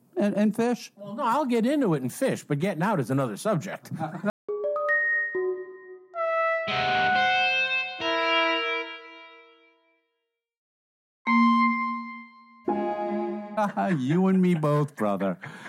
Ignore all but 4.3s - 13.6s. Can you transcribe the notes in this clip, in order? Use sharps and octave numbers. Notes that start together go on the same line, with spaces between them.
G#4
D5
D#6
A#6
F#4
E5
C3 G#3 F#5
C5
E4 A#4
A#3 C6
G#3 F4 G#5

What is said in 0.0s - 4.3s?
and, and fish? Well, no, I'll get into it and fish, but getting out is another subject.